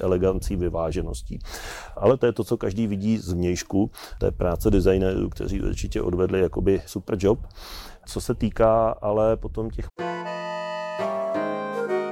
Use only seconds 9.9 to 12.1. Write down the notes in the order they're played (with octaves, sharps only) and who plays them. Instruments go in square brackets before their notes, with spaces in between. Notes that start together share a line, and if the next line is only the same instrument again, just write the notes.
[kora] F3 A3 [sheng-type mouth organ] F4 B4 B5
[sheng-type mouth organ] D#5 A5 B5
[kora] G3 A#3 C#4 [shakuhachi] E5
[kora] D#3 G#3 [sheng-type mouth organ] C5 G5
[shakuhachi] A#4
[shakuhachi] F#4 [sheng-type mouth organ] A#4 D#5 F#5